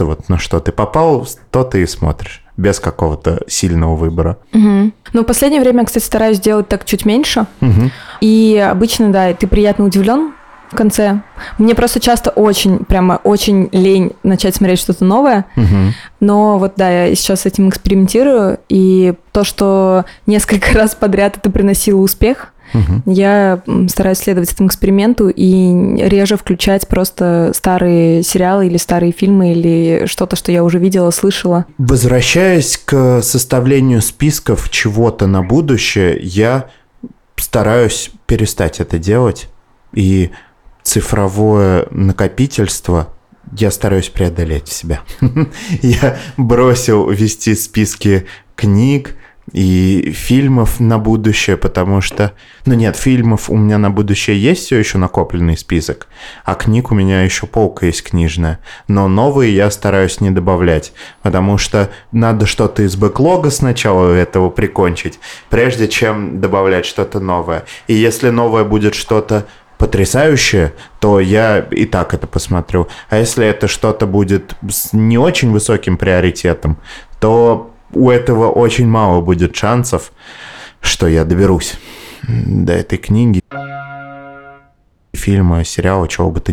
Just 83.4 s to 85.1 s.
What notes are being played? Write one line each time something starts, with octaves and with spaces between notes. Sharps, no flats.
C#3 F5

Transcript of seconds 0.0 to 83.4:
вот на что ты попал, то ты и смотришь без какого-то сильного выбора. Угу. Ну, в последнее время, кстати, стараюсь делать так чуть меньше. Угу. И обычно, да, ты приятно удивлен в конце. Мне просто часто очень, прямо очень лень начать смотреть что-то новое. Угу. Но вот да, я сейчас с этим экспериментирую. И то, что несколько раз подряд это приносило успех, Угу. я стараюсь следовать этому эксперименту и реже включать просто старые сериалы или старые фильмы или что-то, что я уже видела, слышала. Возвращаясь к составлению списков чего-то на будущее, я стараюсь перестать это делать. И цифровое накопительство я стараюсь преодолеть себя. Я бросил вести списки книг и фильмов на будущее, потому что... Ну нет, фильмов у меня на будущее есть все еще накопленный список, а книг у меня еще полка есть книжная. Но новые я стараюсь не добавлять, потому что надо что-то из бэклога сначала этого прикончить, прежде чем добавлять что-то новое. И если новое будет что-то потрясающее, то я и так это посмотрю. А если это что-то будет с не очень высоким приоритетом, то у этого очень мало будет шансов, что я доберусь до этой книги,